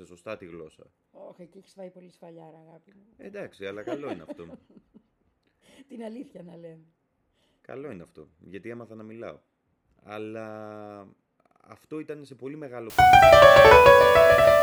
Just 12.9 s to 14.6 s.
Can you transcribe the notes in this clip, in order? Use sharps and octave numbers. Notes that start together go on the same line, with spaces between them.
F#5
G5
E5
D5
C#5
C#5
A4
B4
C#5
D5
E5
D5
E5
D5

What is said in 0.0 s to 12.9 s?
σωστά τη γλώσσα. Όχι, εκεί έχεις φάει πολύ σφαλιάρα, αγάπη μου. Εντάξει, αλλά καλό είναι αυτό. Την αλήθεια να λέμε. Καλό είναι αυτό, γιατί έμαθα να μιλάω. Αλλά αυτό ήταν σε πολύ μεγάλο